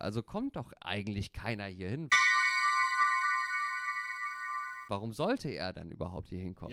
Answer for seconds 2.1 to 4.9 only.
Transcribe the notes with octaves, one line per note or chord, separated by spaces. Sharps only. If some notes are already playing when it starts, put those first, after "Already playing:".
C6 D6 F#6 A#6 B6 C#7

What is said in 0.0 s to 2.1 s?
Also kommt doch eigentlich keiner hier hin.